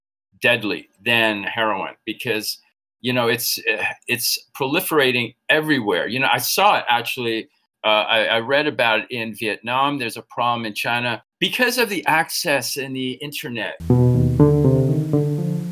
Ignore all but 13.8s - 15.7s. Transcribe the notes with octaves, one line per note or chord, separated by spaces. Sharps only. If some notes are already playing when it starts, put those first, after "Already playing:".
Already playing: E2
B2
D#2
D3
C3
D#3
D3
F3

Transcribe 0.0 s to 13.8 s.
deadly than heroin because you know it's it's proliferating everywhere. You know, I saw it actually. Uh, I, I read about it in Vietnam. There's a problem in China because of the access and the internet.